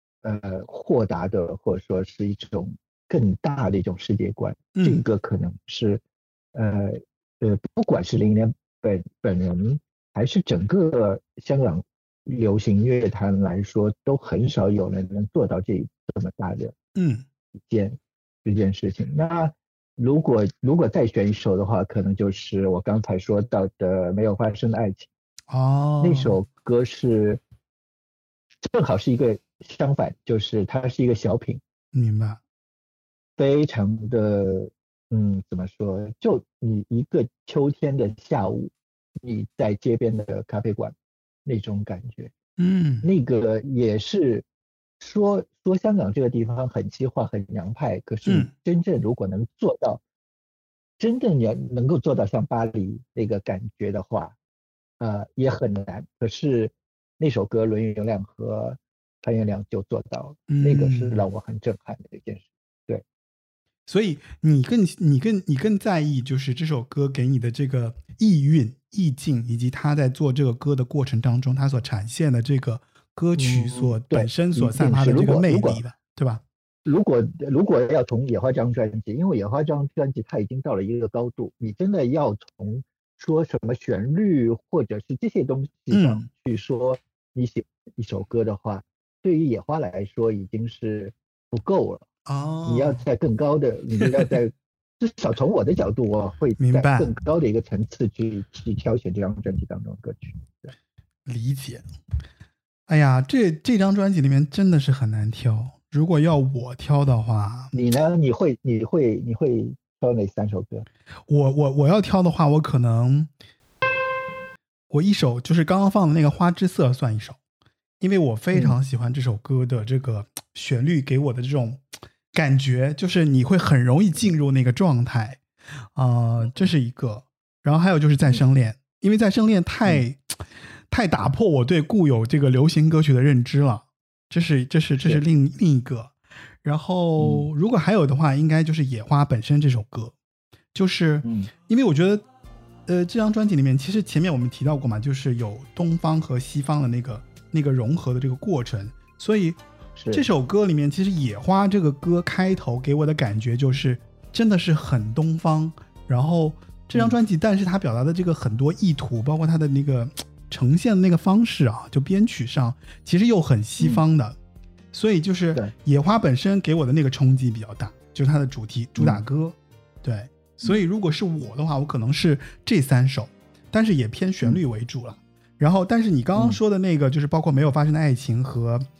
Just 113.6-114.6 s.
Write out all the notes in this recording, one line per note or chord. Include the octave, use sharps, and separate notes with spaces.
C5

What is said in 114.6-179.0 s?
我一首就是刚刚放的那个《花之色》算一首，因为我非常喜欢这首歌的这个旋律给我的这种感觉，就是你会很容易进入那个状态，啊、这是一个。然后还有就是《再生恋》，因为《再生恋》太、太打破我对固有这个流行歌曲的认知了，这是这是这是是。另另一个。然后如果还有的话，应该就是《野花》本身这首歌，就是。嗯。因为我觉得，呃，这张专辑里面，其实前面我们提到过嘛，就是有东方和西方的那个那个融合的这个过程，所以这首歌里面，其实《野花》这个歌开头给我的感觉就是真的是很东方，然后这张专辑，但是它表达的这个很多意图，包括它的那个呈现的那个方式啊，就编曲上其实又很西方的，所以就是《野花》本身给我的那个冲击比较大，就是它的主题主打歌，对，所以如果是我的话，我可能是这三首，但是也偏旋律为主了。然后，但是你刚刚说的那个，就是包括没有发生的爱情和